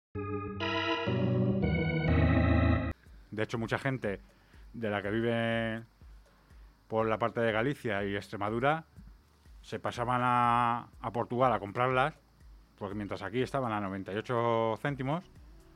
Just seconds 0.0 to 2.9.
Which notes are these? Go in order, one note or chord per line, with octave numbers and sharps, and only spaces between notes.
G2 G#4
E4 A#4 E5 G#5 A#5 B5
G2 B2 F#3 G3
D#2 D#3 E3 F#5
E2 A2 C4 C#4 D#5 E5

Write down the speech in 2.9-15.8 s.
De hecho, mucha gente de la que vive por la parte de Galicia y Extremadura se pasaban a, a Portugal a comprarlas, porque mientras aquí estaban a 98 céntimos,